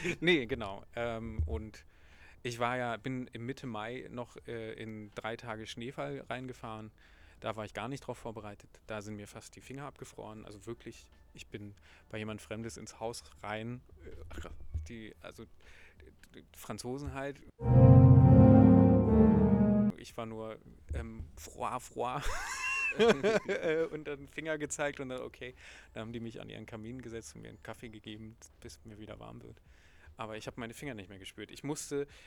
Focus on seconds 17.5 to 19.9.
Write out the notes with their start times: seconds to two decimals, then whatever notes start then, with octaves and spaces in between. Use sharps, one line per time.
17.64 F#1 C#2 B2 A#3 C4
18.17 D2 G#2 F3 F#3 A#3 C4
19.04 D#2 G#2 G3 A3 A#3
19.39 B2 G#3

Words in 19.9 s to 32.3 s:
Ich war nur ähm, froid, froid. Und dann Finger gezeigt und dann, okay, dann haben die mich an ihren Kamin gesetzt und mir einen Kaffee gegeben, bis mir wieder warm wird. aber ich habe meine Finger nicht mehr gespürt. Ich musste